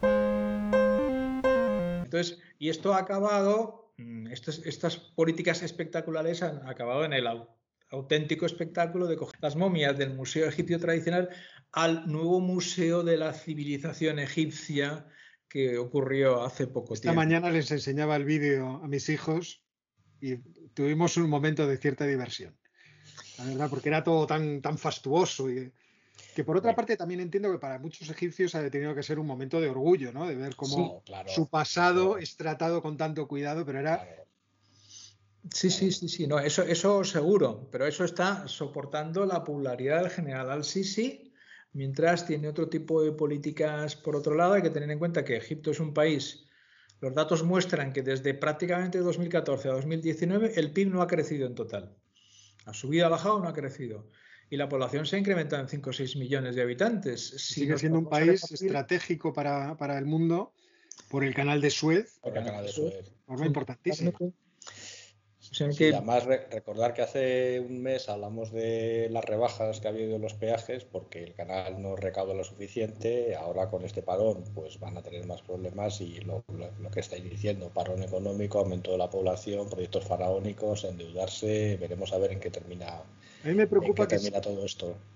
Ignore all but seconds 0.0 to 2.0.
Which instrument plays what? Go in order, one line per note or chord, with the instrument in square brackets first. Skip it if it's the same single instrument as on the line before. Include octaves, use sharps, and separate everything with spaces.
[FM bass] G#3 [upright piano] C5
[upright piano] C5
[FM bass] D4
C4
[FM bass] C4 [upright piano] C5
[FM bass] A#3
G#3
F3